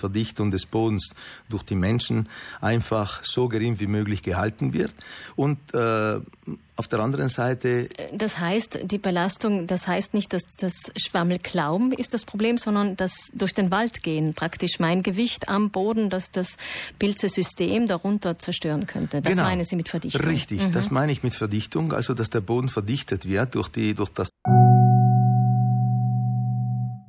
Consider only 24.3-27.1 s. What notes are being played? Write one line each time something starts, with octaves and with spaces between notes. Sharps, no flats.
B2 G3 F#5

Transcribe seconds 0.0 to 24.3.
Verdichtung des Bodens durch die Menschen einfach so gering wie möglich gehalten wird. Und äh, auf der anderen Seite. Das heißt, die Belastung, das heißt nicht, dass das Schwammelklauben ist das Problem, sondern das durch den Wald gehen, praktisch mein Gewicht am Boden, das das Pilzesystem darunter zerstören könnte. Das genau. meine Sie mit Verdichtung. Richtig, mhm. das meine ich mit Verdichtung, also dass der Boden verdichtet wird durch, die, durch das